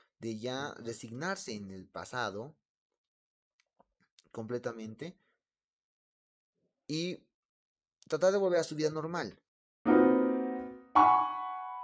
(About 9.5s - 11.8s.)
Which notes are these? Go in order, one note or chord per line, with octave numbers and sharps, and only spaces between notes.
A#3 C4 D#4 F4 F#4 B4
F#5 G#5 B5 C#6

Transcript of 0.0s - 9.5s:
de ya resignarse en el pasado completamente y tratar de volver a su vida normal.